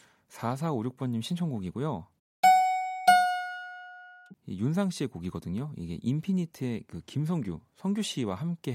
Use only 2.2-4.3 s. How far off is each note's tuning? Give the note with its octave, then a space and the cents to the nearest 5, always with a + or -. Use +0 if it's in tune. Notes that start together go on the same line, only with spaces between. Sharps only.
F#5 +15
F#5 -35